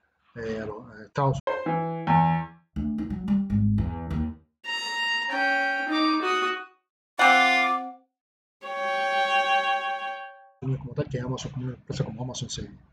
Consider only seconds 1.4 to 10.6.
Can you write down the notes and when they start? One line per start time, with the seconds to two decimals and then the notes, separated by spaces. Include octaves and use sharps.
1.47 C5
1.66 E3
2.07 E2
2.76 D2
2.98 D#4
3.10 F#3
3.28 G3
3.50 G#1
3.78 E2
4.10 D#2
4.66 A#5
5.30 C#4 G5
5.88 D#4 D6
6.22 F#4 D#6
7.19 C4 F4 F#5 D6
8.67 C#5 G5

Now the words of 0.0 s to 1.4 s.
a, los, Estados